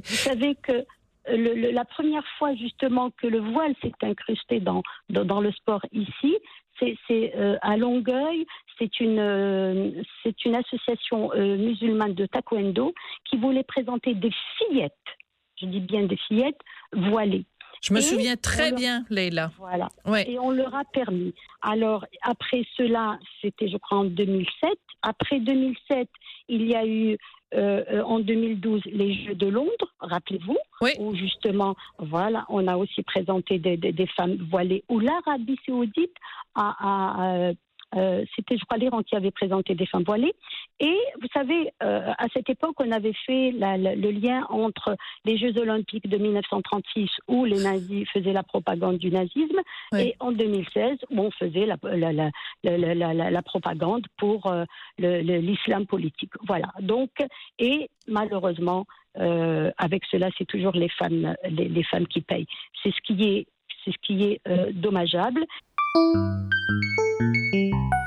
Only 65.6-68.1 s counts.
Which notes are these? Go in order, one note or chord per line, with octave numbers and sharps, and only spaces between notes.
D6
E4
G2
G6
G#2
C#7
A4
A#2
C#7
G3
C2
F#5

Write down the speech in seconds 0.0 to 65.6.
Vous savez que le, la première fois justement que le voile s'est incrusté dans, dans, dans, le sport ici, c'est euh, à Longueuil, c'est une, euh, c'est une association euh, musulmane de taekwondo qui voulait présenter des fillettes, je dis bien des fillettes, voilées. Je me et souviens très bien, Leila. Voilà. Ouais. Et on leur a permis. Alors, après cela, c'était, je crois, en 2007. Après 2007, il y a eu euh, en 2012 les Jeux de Londres, rappelez-vous, oui. où justement, voilà, on a aussi présenté des, des, des femmes voilées, où l'Arabie saoudite a, a, a euh, c'était, je crois, l'Iran qui avait présenté des femmes voilées. Et vous savez, euh, à cette époque, on avait fait la, la, le lien entre les Jeux olympiques de 1936, où les nazis faisaient la propagande du nazisme, oui. et en 2016, où on faisait la, la, la propagande pour euh, l'islam politique. Voilà. Donc, et malheureusement, euh, avec cela, c'est toujours les femmes, les, les, femmes qui payent. C'est ce qui est, c'est ce qui est euh, dommageable.